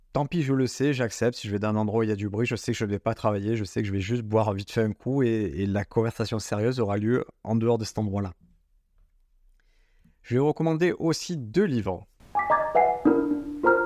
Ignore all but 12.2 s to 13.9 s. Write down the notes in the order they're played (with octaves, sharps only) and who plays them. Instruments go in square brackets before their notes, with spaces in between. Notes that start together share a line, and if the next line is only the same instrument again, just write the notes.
[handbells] G#5 D6 B6
D#5 A#5 D6 G#6 A6
B4 E5 F#5 G#5 C7
D4 E4 A#4
D4
F4 A#4 C5 A#5 F6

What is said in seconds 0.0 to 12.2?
tant pis, je le sais, j'accepte. Si je vais dans un endroit où il y a du bruit, je sais que je ne vais pas travailler, je sais que je vais juste boire vite fait un coup et, la conversation sérieuse aura lieu en dehors de cet endroit-là. Je vais vous recommander aussi deux livres.